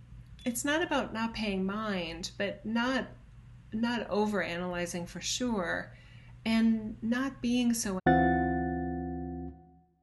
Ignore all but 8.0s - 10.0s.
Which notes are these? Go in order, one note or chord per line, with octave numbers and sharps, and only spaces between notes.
D2 E3 C4 F4 F#5 A6